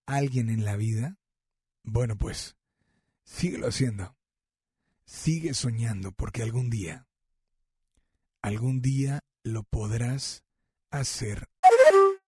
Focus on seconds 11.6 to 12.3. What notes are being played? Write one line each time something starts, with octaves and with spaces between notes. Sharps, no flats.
F#5
A#4
C5
D#5
G4